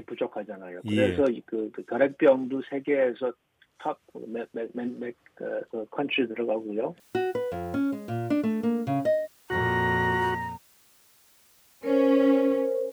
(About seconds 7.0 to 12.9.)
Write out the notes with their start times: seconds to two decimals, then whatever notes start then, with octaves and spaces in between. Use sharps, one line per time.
7.15 F#4
7.35 B4
7.52 F2
7.74 C#4
7.92 G#3
8.08 A#2
8.30 D4
8.43 A3
8.63 A#3
8.87 C#3
9.05 D#5
9.50 F2 A#2 F#4 A#5 A#6
11.83 C#4 A#4 C5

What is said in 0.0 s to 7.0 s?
부족하잖아요. 예. 그래서 예. 그, 그 결핵병도 세계에서 top 맥맥맥 그, 그 country 들어가고요.